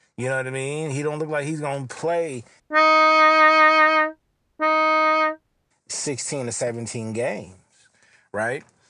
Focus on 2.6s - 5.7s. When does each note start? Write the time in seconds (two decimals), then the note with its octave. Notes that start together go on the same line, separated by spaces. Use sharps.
2.73 D#4
4.61 D#4